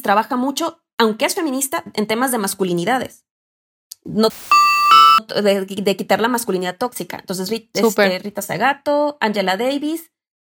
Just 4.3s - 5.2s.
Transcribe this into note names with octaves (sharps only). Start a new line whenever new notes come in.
D6
E6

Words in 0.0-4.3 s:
trabaja mucho, aunque es feminista, en temas de masculinidades. No,